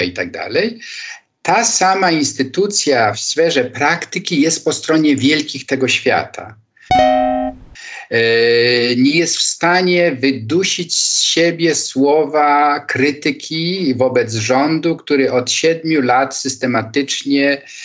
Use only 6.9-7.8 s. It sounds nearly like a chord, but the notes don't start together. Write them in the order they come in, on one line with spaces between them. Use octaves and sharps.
F#5 C4 D#5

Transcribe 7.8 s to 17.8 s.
E, nie jest w stanie wydusić z siebie słowa krytyki wobec rządu, który od siedmiu lat systematycznie